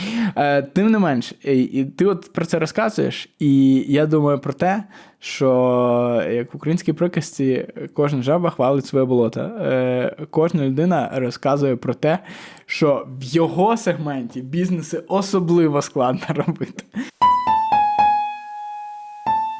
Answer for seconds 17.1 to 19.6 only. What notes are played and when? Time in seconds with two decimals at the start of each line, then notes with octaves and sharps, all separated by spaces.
17.22 B5
17.47 A5
17.72 G#5
17.99 G#5
19.27 A5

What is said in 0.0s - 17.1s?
Е, тим не менш, ти от про це розказуєш, і я думаю про те, що як в українській приказці кожен жаба хвалить своє болото. Е, кожна людина розказує про те, що в його сегменті бізнеси особливо складно робити.